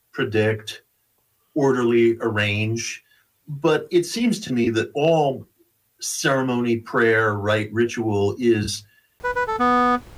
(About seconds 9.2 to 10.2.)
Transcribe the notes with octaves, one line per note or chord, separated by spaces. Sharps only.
B4
B4
A4
B3